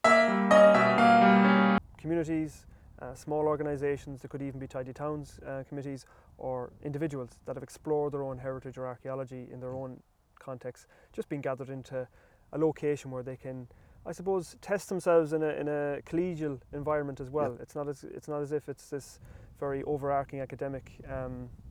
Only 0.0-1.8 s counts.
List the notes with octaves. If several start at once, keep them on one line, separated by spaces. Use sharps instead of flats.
A#3 E5
G3
C#4 D#5
B2 E5
A#3 F5
G3
C#4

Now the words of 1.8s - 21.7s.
communities, uh, small organisations. that could even be tidy towns uh, committees or individuals that have explored their own heritage or archaeology in their own context, just being gathered into a location where they can. I suppose test themselves in a, in a collegial environment as well. It's not as it's not as if it's this very overarching academic um,